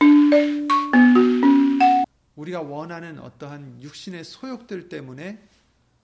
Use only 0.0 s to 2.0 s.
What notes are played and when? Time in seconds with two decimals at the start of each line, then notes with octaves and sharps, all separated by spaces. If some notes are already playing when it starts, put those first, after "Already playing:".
0.01 D4
0.32 D5
0.70 C#6
0.93 B3
1.15 F#4
1.43 C#4
1.81 F#5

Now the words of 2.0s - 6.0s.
우리가 원하는 어떠한 육신의 소욕들 때문에